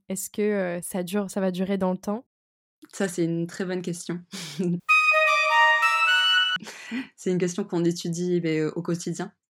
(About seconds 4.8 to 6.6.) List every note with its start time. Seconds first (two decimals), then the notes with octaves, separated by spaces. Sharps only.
4.89 D#6
5.13 D#5
5.26 D6
5.50 A#5
5.82 E6
6.07 F#6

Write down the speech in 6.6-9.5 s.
c'est une question qu'on étudie ben, au quotidien.